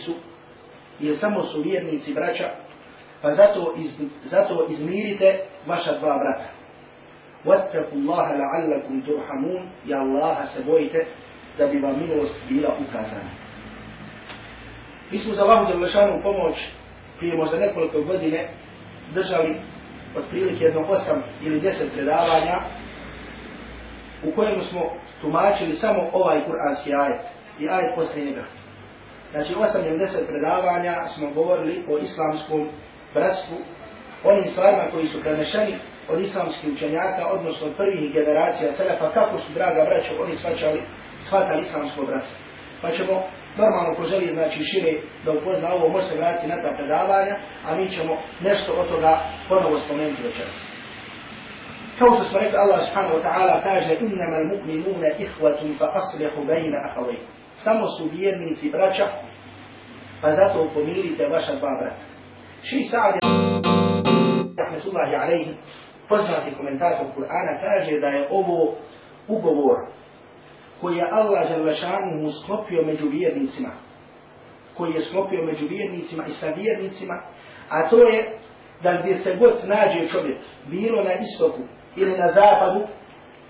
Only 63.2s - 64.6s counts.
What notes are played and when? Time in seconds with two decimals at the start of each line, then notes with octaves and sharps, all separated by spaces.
63.22 G2 F3 A#3 F4
63.64 G2 F3 A#3 F4
64.05 D2 C3 F3 A#3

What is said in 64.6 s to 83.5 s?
rahmetullahi alaihi, poznati komentator Kur'ana, kaže da je ovo ugovor koji je Allah želešanu sklopio među vjernicima koji je sklopio među vjernicima i sa vjernicima, a to je da gdje se god nađe čovjek, bilo na istoku ili na zapadu,